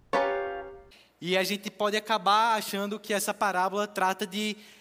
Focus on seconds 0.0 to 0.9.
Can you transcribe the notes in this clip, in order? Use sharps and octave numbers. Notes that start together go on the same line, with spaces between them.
C#4 F4 G4 A#4 B4 C#5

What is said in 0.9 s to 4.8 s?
E a gente pode acabar achando que essa parábola trata de